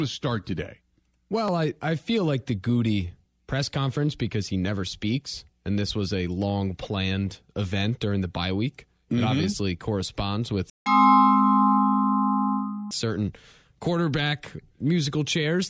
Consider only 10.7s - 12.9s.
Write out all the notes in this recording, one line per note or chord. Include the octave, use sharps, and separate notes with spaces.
G#3 C4 G#5 C6 D#6 E6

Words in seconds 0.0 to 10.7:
to start today? well, I, I feel like the Goody press conference because he never speaks, and this was a long planned event during the bye week. It mm-hmm. obviously corresponds with